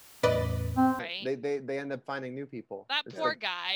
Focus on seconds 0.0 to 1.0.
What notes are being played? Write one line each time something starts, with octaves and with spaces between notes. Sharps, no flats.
E2 A2 C#4 B4 D5 D#5
C4